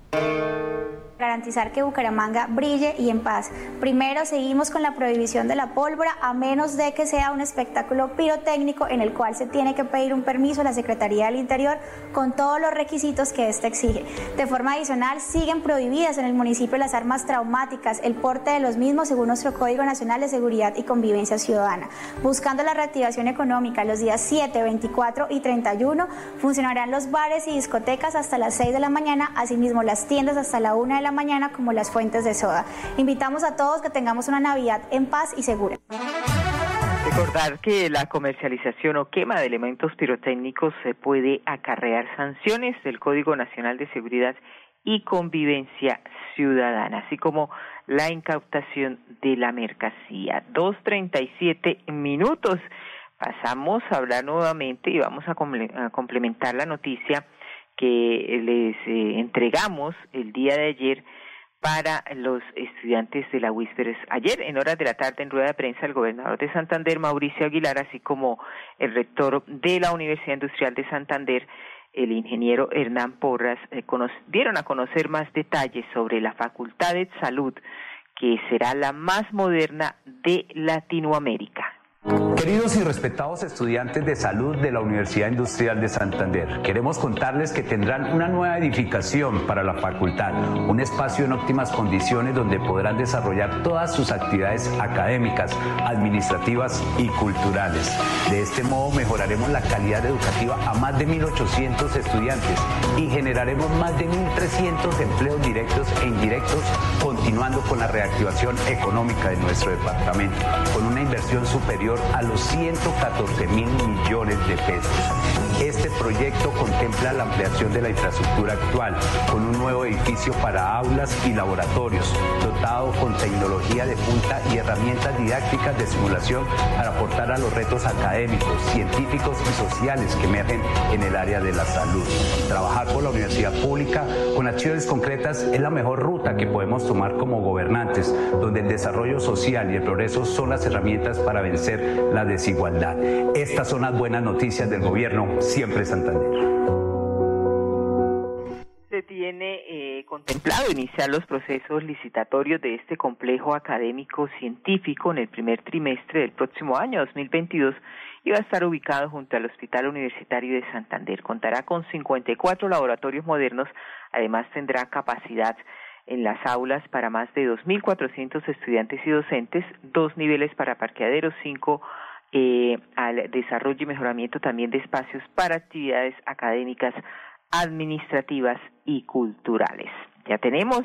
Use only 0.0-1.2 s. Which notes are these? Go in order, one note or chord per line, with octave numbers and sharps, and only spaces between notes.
D#3 A3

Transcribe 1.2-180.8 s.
garantizar que Bucaramanga brille y en paz. Primero, seguimos con la prohibición de la pólvora a menos de que sea un espectáculo pirotécnico en el cual se tiene que pedir un permiso a la Secretaría del Interior con todos los requisitos que éste exige. De forma adicional, siguen prohibidas en el municipio las armas traumáticas, el porte de los mismos según nuestro Código Nacional de Seguridad y Convivencia Ciudadana. Buscando la reactivación económica, los días 7, 24 y 31 funcionarán los bares y discotecas hasta las 6 de la mañana, asimismo las tiendas hasta la 1 de la mañana como las fuentes de soda. Invitamos a todos que tengamos una Navidad en paz y segura. Recordar que la comercialización o quema de elementos pirotécnicos se puede acarrear sanciones del Código Nacional de Seguridad y Convivencia Ciudadana, así como la incautación de la mercancía. Dos treinta y siete minutos. Pasamos a hablar nuevamente y vamos a complementar la noticia que les eh, entregamos el día de ayer para los estudiantes de la Whispers. Ayer, en horas de la tarde, en rueda de prensa, el gobernador de Santander, Mauricio Aguilar, así como el rector de la Universidad Industrial de Santander, el ingeniero Hernán Porras, eh, dieron a conocer más detalles sobre la Facultad de Salud, que será la más moderna de Latinoamérica. Queridos y respetados estudiantes de salud de la Universidad Industrial de Santander, queremos contarles que tendrán una nueva edificación para la facultad, un espacio en óptimas condiciones donde podrán desarrollar todas sus actividades académicas, administrativas y culturales. De este modo mejoraremos la calidad educativa a más de 1.800 estudiantes y generaremos más de 1.300 empleos directos e indirectos, continuando con la reactivación económica de nuestro departamento, con una inversión superior a los 114 mil millones de pesos. Este proyecto contempla la ampliación de la infraestructura actual con un nuevo edificio para aulas y laboratorios, dotado con tecnología de punta y herramientas didácticas de simulación para aportar a los retos académicos, científicos y sociales que emergen en el área de la salud. Trabajar por la universidad pública con acciones concretas es la mejor ruta que podemos tomar como gobernantes, donde el desarrollo social y el progreso son las herramientas para vencer la desigualdad. Estas son las buenas noticias del gobierno, siempre Santander. Se tiene eh, contemplado iniciar los procesos licitatorios de este complejo académico científico en el primer trimestre del próximo año 2022 y va a estar ubicado junto al Hospital Universitario de Santander. Contará con 54 laboratorios modernos, además tendrá capacidad en las aulas para más de 2.400 estudiantes y docentes, dos niveles para parqueaderos, cinco eh, al desarrollo y mejoramiento también de espacios para actividades académicas, administrativas y culturales. Ya tenemos